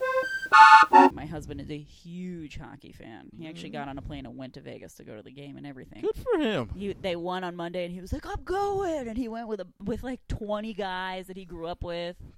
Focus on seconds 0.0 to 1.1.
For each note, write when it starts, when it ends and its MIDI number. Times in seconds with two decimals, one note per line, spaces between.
0.01 0.22 72
0.23 0.45 91
0.53 0.82 81
0.53 0.82 85
0.53 0.82 87
0.53 0.82 89
0.53 0.82 90
0.93 1.06 60
0.93 1.06 61
0.93 1.06 66
0.93 1.06 81
0.93 1.06 82